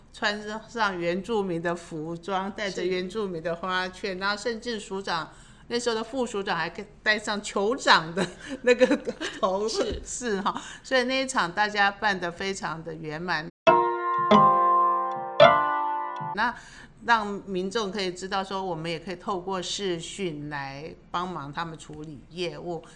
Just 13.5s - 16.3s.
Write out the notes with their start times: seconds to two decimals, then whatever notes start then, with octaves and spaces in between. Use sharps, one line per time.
13.67 E4 F4 A#4
14.31 G3 G#3 C5 B5
15.40 D4 D5 E5 F5 B5